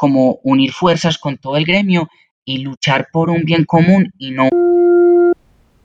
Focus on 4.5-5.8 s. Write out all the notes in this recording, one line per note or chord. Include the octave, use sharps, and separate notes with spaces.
F4